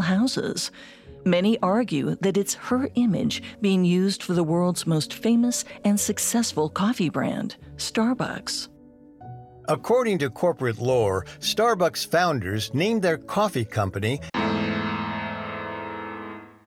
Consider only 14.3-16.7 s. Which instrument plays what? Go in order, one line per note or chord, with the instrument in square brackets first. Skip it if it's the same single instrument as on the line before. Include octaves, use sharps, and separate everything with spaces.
[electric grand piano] E2 G#2 A3